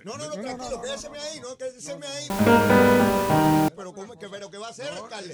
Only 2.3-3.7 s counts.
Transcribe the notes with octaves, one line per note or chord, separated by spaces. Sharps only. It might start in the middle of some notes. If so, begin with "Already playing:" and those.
Already playing: G3
G#2
A#3
G3 B3
G3
D#3